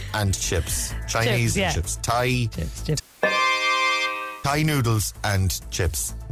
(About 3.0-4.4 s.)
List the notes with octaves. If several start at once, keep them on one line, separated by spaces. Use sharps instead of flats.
D#4 G4 C5 D#5 C6 D6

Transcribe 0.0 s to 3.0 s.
and chips. Chinese Chips, yeah. and chips. Thai, Chips, chips.